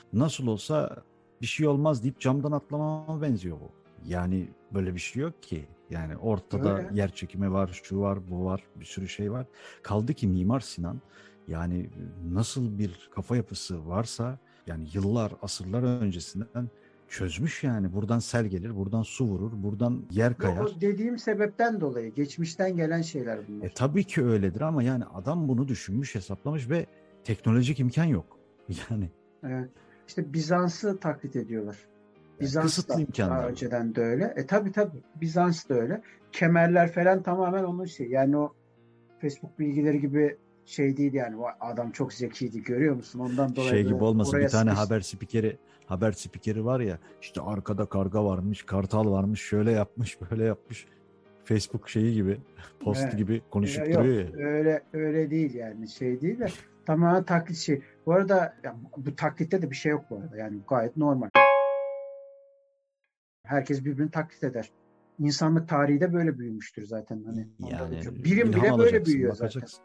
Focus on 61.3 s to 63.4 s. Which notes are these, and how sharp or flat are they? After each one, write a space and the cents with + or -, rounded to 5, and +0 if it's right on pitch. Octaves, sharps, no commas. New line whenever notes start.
C#5 +0 G#5 +0 C6 +0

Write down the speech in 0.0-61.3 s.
Nasıl olsa bir şey olmaz deyip camdan atlamama benziyor bu. Yani böyle bir şey yok ki. Yani ortada Öyle. yer çekimi var, şu var, bu var, bir sürü şey var. Kaldı ki Mimar Sinan yani nasıl bir kafa yapısı varsa yani yıllar, asırlar öncesinden çözmüş yani. Buradan sel gelir, buradan su vurur, buradan yer kayar. O dediğim sebepten dolayı geçmişten gelen şeyler bunlar. E, tabii ki öyledir ama yani adam bunu düşünmüş, hesaplamış ve teknolojik imkan yok. Yani. Evet. İşte Bizans'ı taklit ediyorlar. Bizans Kısıtlı da imkanlar. daha önceden de öyle. E tabii tabii Bizans da öyle. Kemerler falan tamamen onun şey. Yani o Facebook bilgileri gibi şey değil yani. O adam çok zekiydi görüyor musun? Ondan dolayı şey gibi olmasın bir tane sıkıştı. haber spikeri haber spikeri var ya işte arkada karga varmış, kartal varmış, şöyle yapmış, böyle yapmış. Facebook şeyi gibi, post evet. gibi konuşup Yok, duruyor ya. Öyle öyle değil yani şey değil de tamamen taklit şey. Bu arada ya, bu taklitte de bir şey yok bu arada. Yani gayet normal.